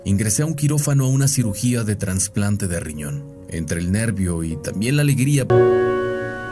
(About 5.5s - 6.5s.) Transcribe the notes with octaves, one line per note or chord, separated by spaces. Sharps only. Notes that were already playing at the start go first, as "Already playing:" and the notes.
Already playing: A#2 F#4 C#5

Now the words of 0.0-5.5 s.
ingresé a un quirófano a una cirugía de trasplante de riñón. Entre el nervio y también la alegría